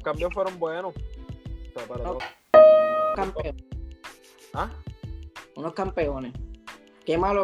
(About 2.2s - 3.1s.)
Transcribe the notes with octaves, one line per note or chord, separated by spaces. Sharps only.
D#5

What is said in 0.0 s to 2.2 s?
cambios fueron buenos. O sea, para Unos